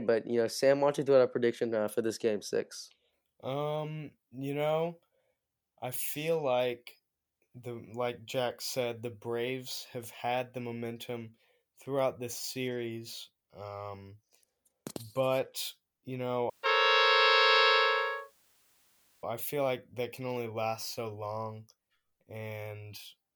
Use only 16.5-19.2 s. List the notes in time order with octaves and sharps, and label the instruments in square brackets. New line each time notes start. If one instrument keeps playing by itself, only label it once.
[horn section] A4 A#4 C5 C#5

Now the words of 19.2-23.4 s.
I feel like that can only last so long, and